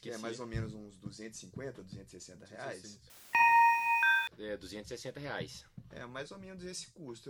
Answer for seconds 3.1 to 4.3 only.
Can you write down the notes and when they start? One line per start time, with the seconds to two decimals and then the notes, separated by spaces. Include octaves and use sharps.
3.35 A#5 D#7
4.03 G6